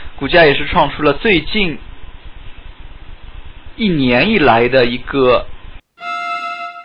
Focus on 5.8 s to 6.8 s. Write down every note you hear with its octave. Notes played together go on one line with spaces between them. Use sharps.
F5 E6